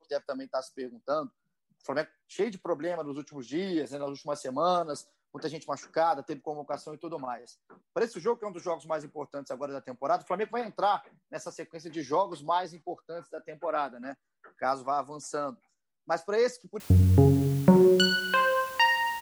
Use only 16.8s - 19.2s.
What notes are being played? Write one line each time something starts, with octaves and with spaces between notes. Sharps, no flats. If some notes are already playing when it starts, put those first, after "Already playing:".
F#2
C#3
F#3
F#6
C5
A#5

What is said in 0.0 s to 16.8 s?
que deve também estar tá se perguntando. O Flamengo cheio de problema nos últimos dias, né, nas últimas semanas, muita gente machucada, teve convocação e tudo mais. Para esse jogo, que é um dos jogos mais importantes agora da temporada, o Flamengo vai entrar nessa sequência de jogos mais importantes da temporada, né? Caso vá avançando. mas para esse que por